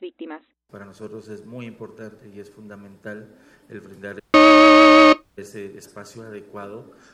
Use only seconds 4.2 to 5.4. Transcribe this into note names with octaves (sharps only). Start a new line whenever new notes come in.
D#4 C#5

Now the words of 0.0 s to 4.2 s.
víctimas. Para nosotros es muy importante y es fundamental el brindar